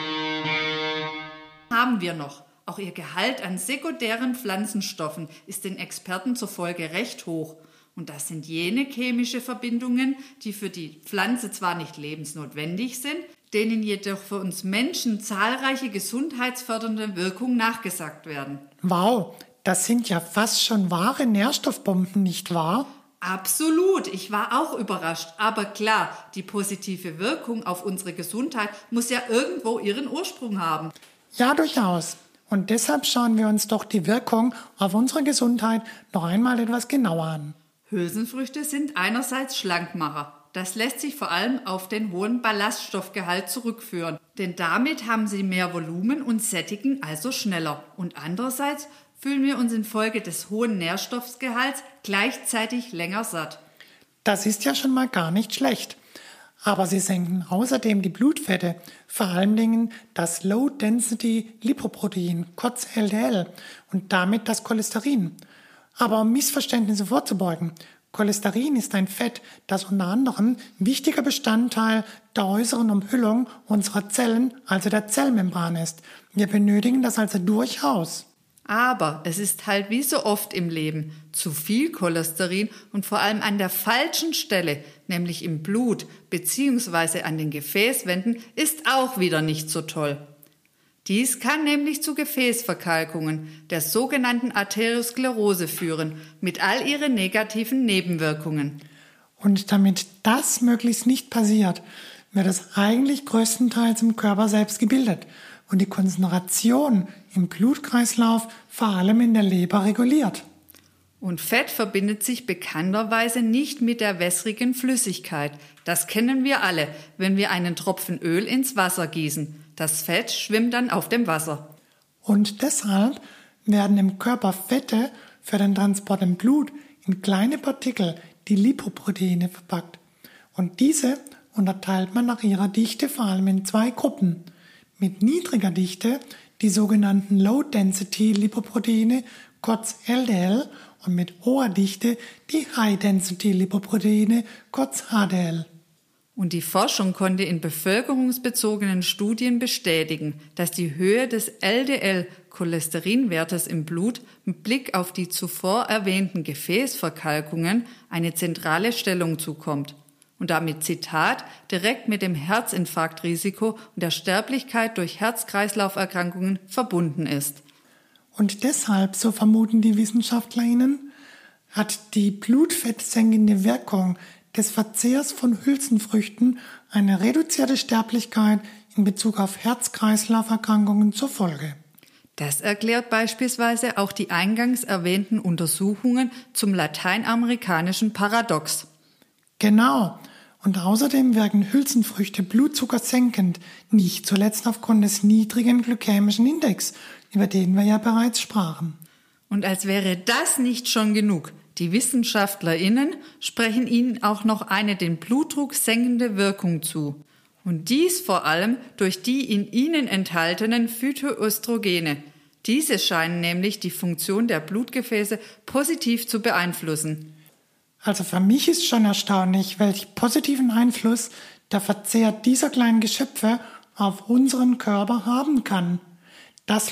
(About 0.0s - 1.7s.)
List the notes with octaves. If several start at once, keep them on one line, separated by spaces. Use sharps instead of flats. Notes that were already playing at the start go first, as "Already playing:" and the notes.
Already playing: D#3
D#3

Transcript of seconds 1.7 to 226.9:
haben wir noch. Auch ihr Gehalt an sekundären Pflanzenstoffen ist den Experten zufolge recht hoch. Und das sind jene chemische Verbindungen, die für die Pflanze zwar nicht lebensnotwendig sind, denen jedoch für uns Menschen zahlreiche gesundheitsfördernde Wirkungen nachgesagt werden. Wow, das sind ja fast schon wahre Nährstoffbomben, nicht wahr? Absolut, ich war auch überrascht. Aber klar, die positive Wirkung auf unsere Gesundheit muss ja irgendwo ihren Ursprung haben. Ja, durchaus. Und deshalb schauen wir uns doch die Wirkung auf unsere Gesundheit noch einmal etwas genauer an. Hülsenfrüchte sind einerseits Schlankmacher. Das lässt sich vor allem auf den hohen Ballaststoffgehalt zurückführen, denn damit haben sie mehr Volumen und sättigen also schneller. Und andererseits fühlen wir uns infolge des hohen Nährstoffgehalts gleichzeitig länger satt. Das ist ja schon mal gar nicht schlecht. Aber sie senken außerdem die Blutfette, vor allen Dingen das Low-Density-Lipoprotein, kurz LDL, und damit das Cholesterin. Aber um Missverständnisse vorzubeugen, Cholesterin ist ein Fett, das unter anderem wichtiger Bestandteil der äußeren Umhüllung unserer Zellen, also der Zellmembran ist. Wir benötigen das also durchaus. Aber es ist halt wie so oft im Leben zu viel Cholesterin und vor allem an der falschen Stelle, nämlich im Blut bzw. an den Gefäßwänden, ist auch wieder nicht so toll. Dies kann nämlich zu Gefäßverkalkungen, der sogenannten Arteriosklerose führen, mit all ihren negativen Nebenwirkungen. Und damit das möglichst nicht passiert, wird es eigentlich größtenteils im Körper selbst gebildet und die Konzentration im Blutkreislauf vor allem in der Leber reguliert. Und Fett verbindet sich bekannterweise nicht mit der wässrigen Flüssigkeit. Das kennen wir alle, wenn wir einen Tropfen Öl ins Wasser gießen. Das Fett schwimmt dann auf dem Wasser. Und deshalb werden im Körper Fette für den Transport im Blut in kleine Partikel, die Lipoproteine, verpackt. Und diese unterteilt man nach ihrer Dichte vor allem in zwei Gruppen. Mit niedriger Dichte die sogenannten Low-Density-Lipoproteine, kurz LDL, und mit hoher Dichte die High-Density-Lipoproteine, kurz HDL. Und die Forschung konnte in bevölkerungsbezogenen Studien bestätigen, dass die Höhe des LDL-Cholesterinwertes im Blut mit Blick auf die zuvor erwähnten Gefäßverkalkungen eine zentrale Stellung zukommt und damit Zitat direkt mit dem Herzinfarktrisiko und der Sterblichkeit durch Herz-Kreislauf-Erkrankungen verbunden ist. Und deshalb, so vermuten die WissenschaftlerInnen, hat die blutfettsenkende Wirkung des Verzehrs von Hülsenfrüchten eine reduzierte Sterblichkeit in Bezug auf Herz-Kreislauf-Erkrankungen zur Folge. Das erklärt beispielsweise auch die eingangs erwähnten Untersuchungen zum lateinamerikanischen Paradox. Genau. Und außerdem wirken Hülsenfrüchte blutzuckersenkend, nicht zuletzt aufgrund des niedrigen glykämischen Index, über den wir ja bereits sprachen. Und als wäre das nicht schon genug, die WissenschaftlerInnen sprechen ihnen auch noch eine den Blutdruck senkende Wirkung zu. Und dies vor allem durch die in ihnen enthaltenen Phytoöstrogene. Diese scheinen nämlich die Funktion der Blutgefäße positiv zu beeinflussen. Also für mich ist schon erstaunlich, welch positiven Einfluss der Verzehr dieser kleinen Geschöpfe auf unseren Körper haben kann. Das